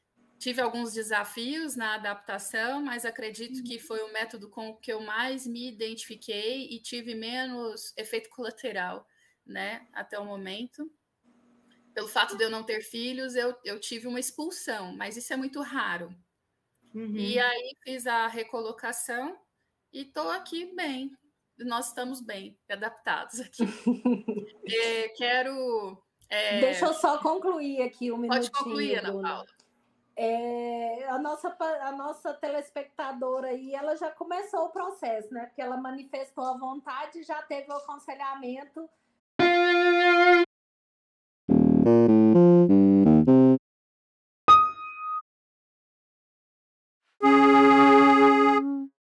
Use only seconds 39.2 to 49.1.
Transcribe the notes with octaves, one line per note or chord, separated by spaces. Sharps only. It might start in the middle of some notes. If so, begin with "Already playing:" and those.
F4
D#1
A#2
A2
F3
G2
D#2
C3
D#6
C#4 G#4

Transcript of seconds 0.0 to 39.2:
Tive alguns desafios na adaptação, mas acredito que foi o método com que eu mais me identifiquei e tive menos efeito colateral, né, até o momento. Pelo fato de eu não ter filhos, eu, eu tive uma expulsão, mas isso é muito raro. Uhum. E aí fiz a recolocação e estou aqui bem. Nós estamos bem, adaptados aqui. é, quero. É... Deixa eu só concluir aqui um minutinho. Pode concluir, Ana Paula. É, a, nossa, a nossa telespectadora aí, ela já começou o processo, né? Porque ela manifestou a vontade e já teve o aconselhamento